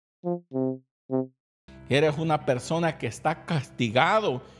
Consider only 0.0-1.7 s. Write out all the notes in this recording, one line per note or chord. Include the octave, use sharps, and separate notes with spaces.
F3
C3
C3